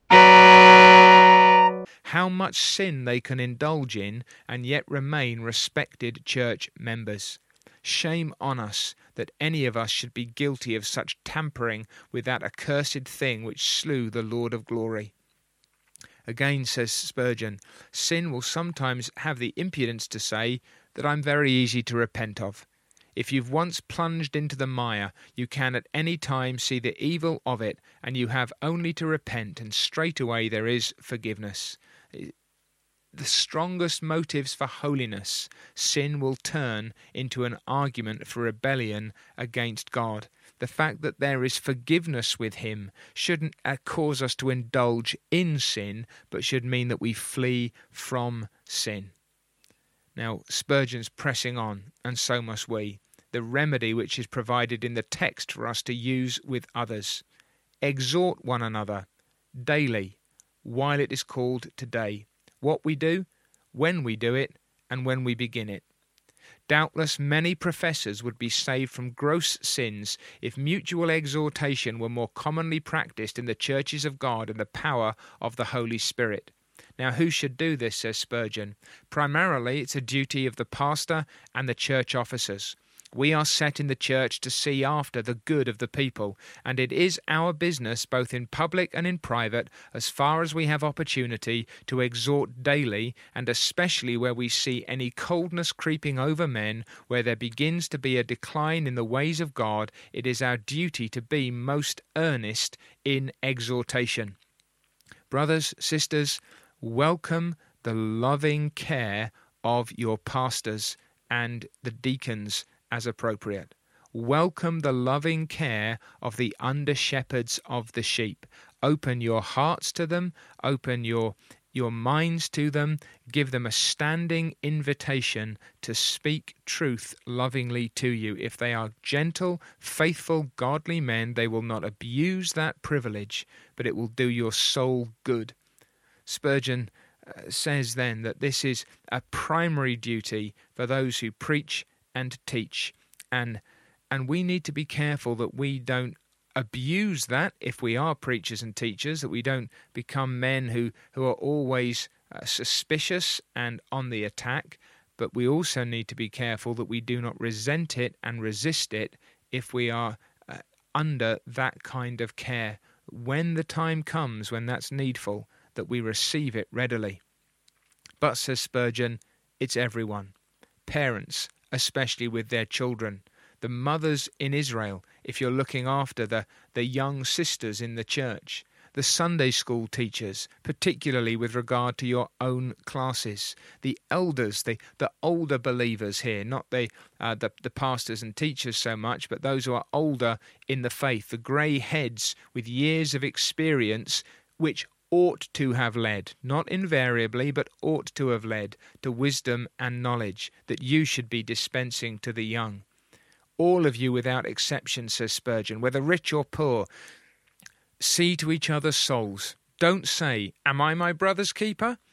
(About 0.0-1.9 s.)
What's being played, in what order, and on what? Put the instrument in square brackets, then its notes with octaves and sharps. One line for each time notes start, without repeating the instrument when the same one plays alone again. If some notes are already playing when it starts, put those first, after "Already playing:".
[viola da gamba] F#3 B4 D5 [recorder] A#5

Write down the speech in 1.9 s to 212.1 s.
how much sin they can indulge in and yet remain respected church members. Shame on us that any of us should be guilty of such tampering with that accursed thing which slew the Lord of glory. Again, says Spurgeon, sin will sometimes have the impudence to say that I'm very easy to repent of. If you've once plunged into the mire, you can at any time see the evil of it, and you have only to repent, and straightway there is forgiveness the strongest motives for holiness, sin will turn into an argument for rebellion against God. The fact that there is forgiveness with Him shouldn't uh, cause us to indulge in sin, but should mean that we flee from sin. Now, Spurgeon's pressing on, and so must we. The remedy which is provided in the text for us to use with others. Exhort one another daily, while it is called today what we do, when we do it, and when we begin it. Doubtless many professors would be saved from gross sins if mutual exhortation were more commonly practiced in the churches of God in the power of the Holy Spirit. Now, who should do this, says Spurgeon? Primarily, it's a duty of the pastor and the church officers. We are set in the church to see after the good of the people, and it is our business, both in public and in private, as far as we have opportunity, to exhort daily, and especially where we see any coldness creeping over men, where there begins to be a decline in the ways of God, it is our duty to be most earnest in exhortation. Brothers, sisters, welcome the loving care of your pastors and the deacons as appropriate. Welcome the loving care of the under shepherds of the sheep. Open your hearts to them, open your your minds to them, give them a standing invitation to speak truth lovingly to you. If they are gentle, faithful, godly men, they will not abuse that privilege, but it will do your soul good. Spurgeon uh, says then that this is a primary duty for those who preach and teach. And and we need to be careful that we don't abuse that if we are preachers and teachers, that we don't become men who, who are always uh, suspicious and on the attack. But we also need to be careful that we do not resent it and resist it if we are uh, under that kind of care. When the time comes when that's needful, that we receive it readily. But, says Spurgeon, it's everyone parents, especially with their children. The mothers in Israel, if you're looking after the, the young sisters in the church, the Sunday school teachers, particularly with regard to your own classes, the elders, the, the older believers here, not the, uh, the, the pastors and teachers so much, but those who are older in the faith, the grey heads with years of experience, which ought to have led, not invariably, but ought to have led to wisdom and knowledge that you should be dispensing to the young. All of you without exception, says Spurgeon, whether rich or poor, see to each other's souls. Don't say, Am I my brother's keeper?